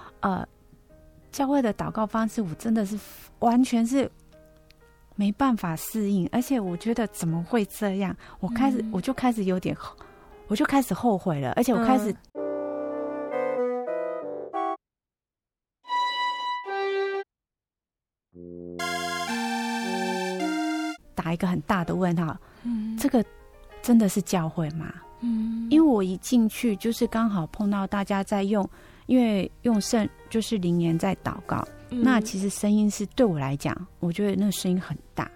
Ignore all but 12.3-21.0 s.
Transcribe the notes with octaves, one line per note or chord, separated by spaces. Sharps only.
C2 D4
D3 B3 D4 C5
B3
F3 E4 B4 D#5
D2 G2
E4 G4 F#5 G5 C#6
B5
G4
F2
F5 C6 G#6
A#3 G5 A5
F#3
D#4 F5